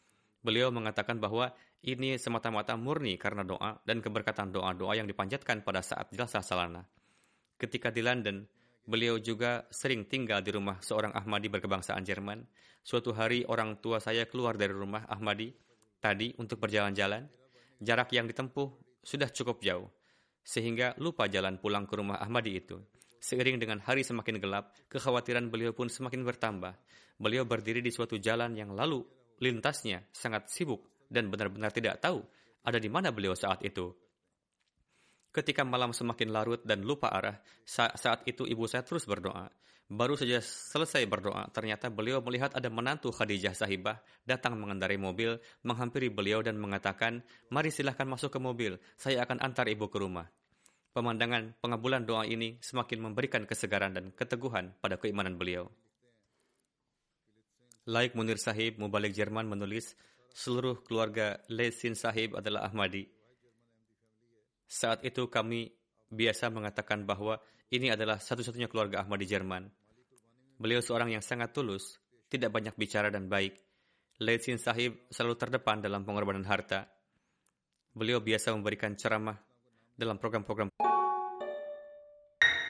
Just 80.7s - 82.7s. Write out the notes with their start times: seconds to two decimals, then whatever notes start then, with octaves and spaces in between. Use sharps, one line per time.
80.80 F#4 G#5
81.40 D5
82.42 A#6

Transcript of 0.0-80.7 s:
Beliau mengatakan bahwa ini semata-mata murni karena doa dan keberkatan doa-doa yang dipanjatkan pada saat jelasah salana. Ketika di London, Beliau juga sering tinggal di rumah seorang Ahmadi berkebangsaan Jerman. Suatu hari orang tua saya keluar dari rumah Ahmadi tadi untuk berjalan-jalan. Jarak yang ditempuh sudah cukup jauh, sehingga lupa jalan pulang ke rumah Ahmadi itu. Seiring dengan hari semakin gelap, kekhawatiran beliau pun semakin bertambah. Beliau berdiri di suatu jalan yang lalu lintasnya sangat sibuk dan benar-benar tidak tahu ada di mana beliau saat itu. Ketika malam semakin larut dan lupa arah, saat itu ibu saya terus berdoa. Baru saja selesai berdoa, ternyata beliau melihat ada menantu Khadijah sahibah datang mengendarai mobil, menghampiri beliau dan mengatakan, mari silahkan masuk ke mobil, saya akan antar ibu ke rumah. Pemandangan pengabulan doa ini semakin memberikan kesegaran dan keteguhan pada keimanan beliau. Laik Munir Sahib, Mubalik Jerman menulis, seluruh keluarga Lesin Sahib adalah Ahmadi. Saat itu kami biasa mengatakan bahwa ini adalah satu-satunya keluarga Ahmad di Jerman. Beliau seorang yang sangat tulus, tidak banyak bicara dan baik. Leitsin Sahib selalu terdepan dalam pengorbanan harta. Beliau biasa memberikan ceramah dalam program-program